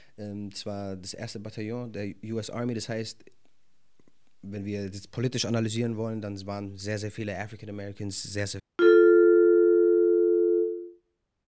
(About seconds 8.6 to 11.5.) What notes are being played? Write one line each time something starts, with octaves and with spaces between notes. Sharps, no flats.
F4 A4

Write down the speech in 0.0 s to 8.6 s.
Ähm, zwar das erste Bataillon der US Army, das heißt, wenn wir das politisch analysieren wollen, dann waren sehr, sehr viele African Americans, sehr, sehr